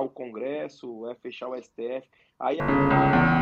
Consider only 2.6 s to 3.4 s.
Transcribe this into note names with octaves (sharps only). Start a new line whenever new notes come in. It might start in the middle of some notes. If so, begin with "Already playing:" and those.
Already playing: G1
C#3
C#2
E2